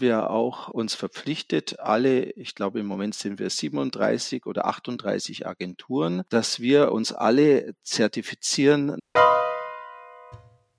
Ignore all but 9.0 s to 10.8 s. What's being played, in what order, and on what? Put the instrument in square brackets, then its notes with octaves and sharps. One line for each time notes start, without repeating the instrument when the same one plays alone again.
[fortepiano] B4 D#5 F5 B5 C6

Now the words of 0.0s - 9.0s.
wir auch uns verpflichtet, alle, ich glaube im Moment sind wir 37 oder 38 Agenturen, dass wir uns alle zertifizieren